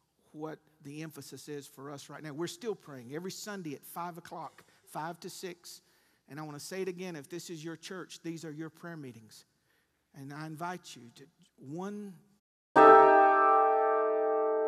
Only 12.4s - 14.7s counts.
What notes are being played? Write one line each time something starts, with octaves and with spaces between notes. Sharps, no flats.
D#4 G4 A4 E5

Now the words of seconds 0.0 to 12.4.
what the emphasis is for us right now. We're still praying every Sunday at 5 o'clock, 5 to 6. And I want to say it again if this is your church, these are your prayer meetings. And I invite you to one